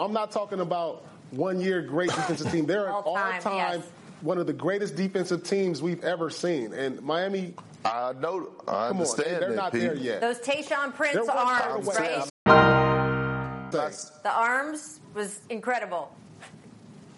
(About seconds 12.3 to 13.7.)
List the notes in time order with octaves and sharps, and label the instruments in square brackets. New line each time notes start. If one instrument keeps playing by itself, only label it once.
[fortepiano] C2 A#4 D#5 G5 C6 F6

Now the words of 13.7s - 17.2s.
Not- The arms was incredible.